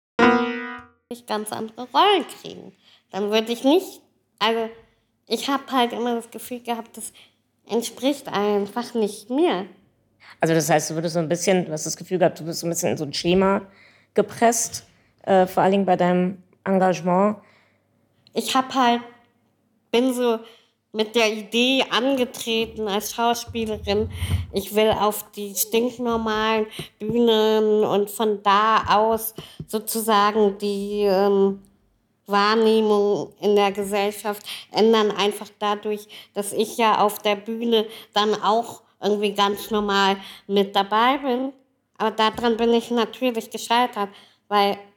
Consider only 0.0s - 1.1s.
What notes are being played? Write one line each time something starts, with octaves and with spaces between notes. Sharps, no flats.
A#3 B3